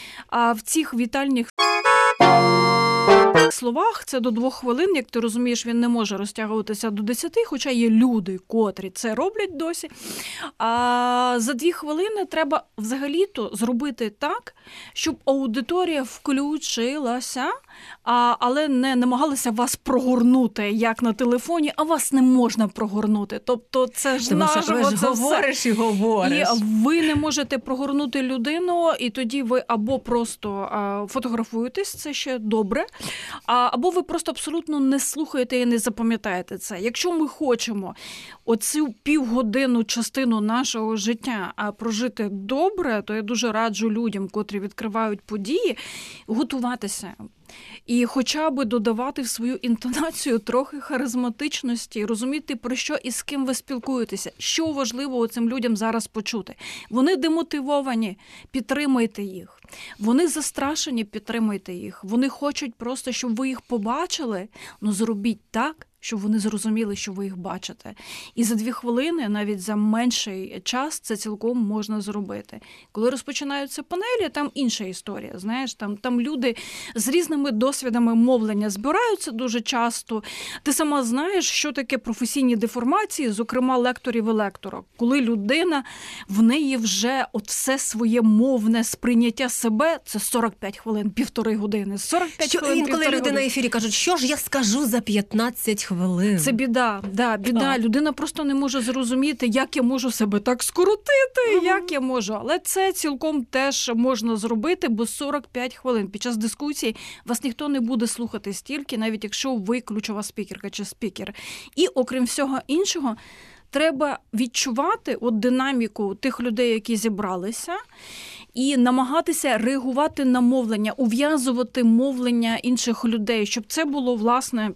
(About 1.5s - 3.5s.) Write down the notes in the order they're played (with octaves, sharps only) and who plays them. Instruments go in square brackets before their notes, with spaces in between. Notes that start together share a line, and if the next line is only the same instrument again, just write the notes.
[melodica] F4 G#4 [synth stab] C#6 D#7
[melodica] A4 B4 C#5
[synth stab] C#3 F#3 F4 [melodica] A#3 C6
[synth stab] G3 A3 G4
[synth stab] E3 A#4 G6 [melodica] F#4 D#5